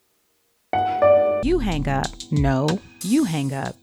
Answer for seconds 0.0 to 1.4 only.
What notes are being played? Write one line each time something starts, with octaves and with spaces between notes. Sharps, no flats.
F#5
D5